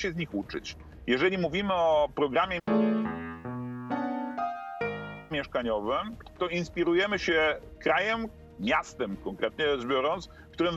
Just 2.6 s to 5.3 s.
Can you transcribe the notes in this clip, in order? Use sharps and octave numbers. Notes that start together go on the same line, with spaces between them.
E3 A3 F4 G#4 C#5 D5
E2
B2
B3 C#4 D4 F#5 A5
F5 G5 D#6
G#1 A#4 D7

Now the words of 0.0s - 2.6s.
się z nich uczyć. Jeżeli mówimy o programie